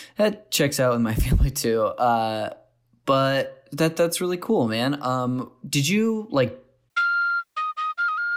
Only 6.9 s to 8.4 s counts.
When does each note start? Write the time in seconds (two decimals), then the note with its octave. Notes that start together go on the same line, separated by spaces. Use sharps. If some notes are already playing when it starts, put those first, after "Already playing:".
6.97 F6
7.57 D#6
7.77 D#6
7.98 F6
8.08 D#6
8.18 F6